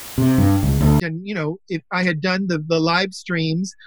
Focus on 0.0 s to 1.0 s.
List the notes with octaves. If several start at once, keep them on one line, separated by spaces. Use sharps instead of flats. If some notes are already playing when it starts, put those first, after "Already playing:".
C3
G2
C#2
D2